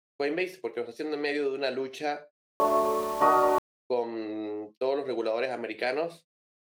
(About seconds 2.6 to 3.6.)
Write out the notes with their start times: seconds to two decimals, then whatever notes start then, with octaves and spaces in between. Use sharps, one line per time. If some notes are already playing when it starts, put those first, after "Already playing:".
Already playing: F#3 A3 D4
3.21 D4 F#4 A#4 D#5